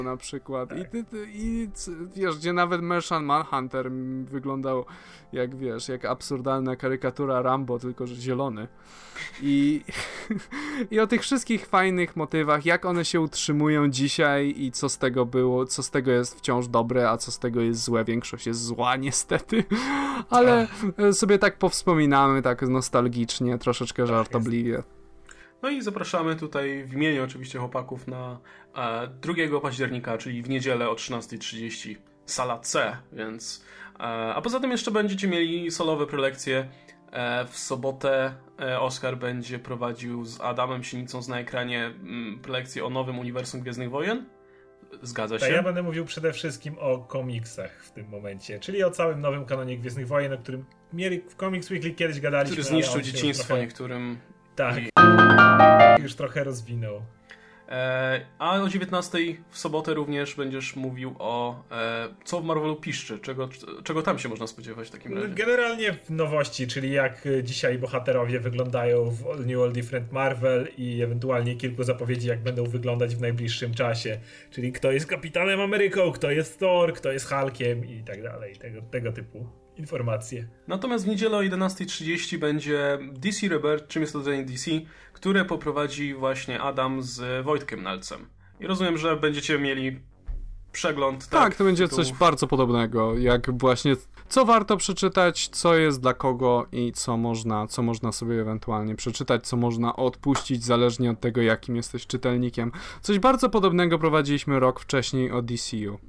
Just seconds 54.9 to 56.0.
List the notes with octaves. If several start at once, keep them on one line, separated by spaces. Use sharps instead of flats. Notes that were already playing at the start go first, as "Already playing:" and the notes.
A2 F3 D#6 G6
D#6 G6
G6
D6 F6
D#5 G5
D5 F5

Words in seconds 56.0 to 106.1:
już trochę rozwinął. E, a o 19 w sobotę również będziesz mówił o e, co w Marvelu piszczy, czego, czego tam się można spodziewać w takim razie. Generalnie w nowości, czyli jak dzisiaj bohaterowie wyglądają w New All Different Marvel i ewentualnie kilku zapowiedzi, jak będą wyglądać w najbliższym czasie. Czyli kto jest Kapitanem Ameryką, kto jest Thor, kto jest Hulkiem i tak dalej, tego, tego typu informacje. Natomiast w niedzielę o 11.30 będzie DC Rebirth, czym jest to DC, które poprowadzi właśnie Adam z Wojtkiem Nalcem. I rozumiem, że będziecie mieli przegląd. Tak, tak to będzie tytułów. coś bardzo podobnego, jak właśnie co warto przeczytać, co jest dla kogo i co można, co można sobie ewentualnie przeczytać, co można odpuścić, zależnie od tego, jakim jesteś czytelnikiem. Coś bardzo podobnego prowadziliśmy rok wcześniej o DCU.